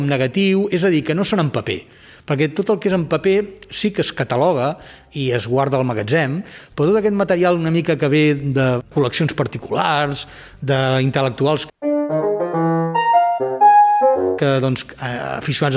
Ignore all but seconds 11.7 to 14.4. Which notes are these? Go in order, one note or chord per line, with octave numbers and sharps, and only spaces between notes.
D4
D#3
G#3
F3
E3
A#5
F5
C3
G#5
C4
F#2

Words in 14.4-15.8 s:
que doncs, eh, aficionats